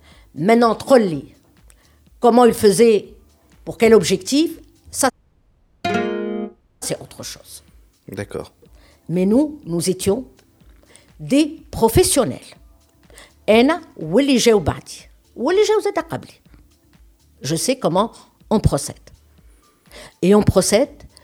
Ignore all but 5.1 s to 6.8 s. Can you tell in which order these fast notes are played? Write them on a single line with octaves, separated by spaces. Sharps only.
F4 G#3 A#3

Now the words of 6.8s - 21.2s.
c'est autre chose. D'accord. Mais nous, nous étions des professionnels. Je sais comment on procède. Et on procède